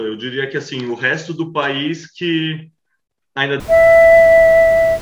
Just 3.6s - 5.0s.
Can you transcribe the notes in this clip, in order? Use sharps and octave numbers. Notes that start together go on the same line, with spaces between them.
E5